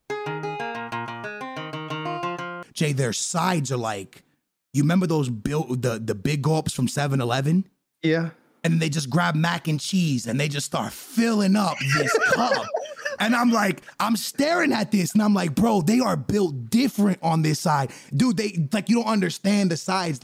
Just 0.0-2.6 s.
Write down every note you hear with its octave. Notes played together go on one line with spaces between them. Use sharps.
G#4
D#3
G#4
A#3
A#2
A#2
A#2
G#3
C4
D#3
D#3
D#3
F4
F3
F3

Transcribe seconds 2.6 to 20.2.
Jay, their sides are like, you remember those built the the big gulps from 7-Eleven? Yeah. And they just grab mac and cheese and they just start filling up this cup. And I'm like, I'm staring at this and I'm like, bro, they are built different on this side. Dude, they like you don't understand the sides.